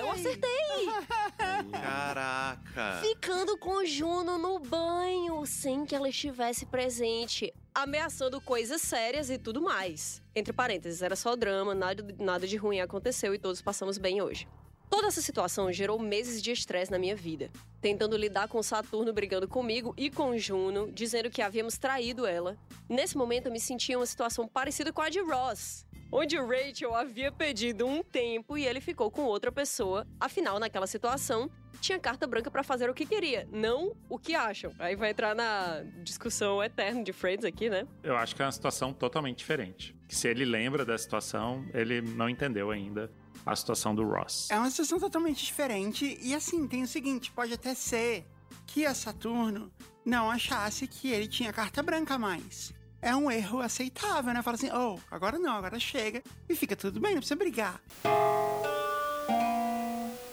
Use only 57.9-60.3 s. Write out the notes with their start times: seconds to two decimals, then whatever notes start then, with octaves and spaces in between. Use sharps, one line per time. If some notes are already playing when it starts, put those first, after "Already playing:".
58.05 A2 C3 F3 G#4
58.64 D4
59.28 A#3 G5
59.40 B3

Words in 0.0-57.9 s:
Eu acertei. Caraca. Ficando com Juno no banho, sem que ela estivesse presente, ameaçando coisas sérias e tudo mais. Entre parênteses, era só drama, nada, nada de ruim aconteceu e todos passamos bem hoje. Toda essa situação gerou meses de estresse na minha vida, tentando lidar com Saturno brigando comigo e com Juno, dizendo que havíamos traído ela. Nesse momento eu me sentia em uma situação parecida com a de Ross, onde Rachel havia pedido um tempo e ele ficou com outra pessoa. Afinal, naquela situação, tinha carta branca pra fazer o que queria, não o que acham. Aí vai entrar na discussão eterna de Friends aqui, né? Eu acho que é uma situação totalmente diferente. Se ele lembra da situação, ele não entendeu ainda a situação do Ross. É uma situação totalmente diferente. E assim, tem o seguinte: pode até ser que a Saturno não achasse que ele tinha carta branca mais. É um erro aceitável, né? Fala assim, oh, agora não, agora chega e fica tudo bem, não precisa brigar.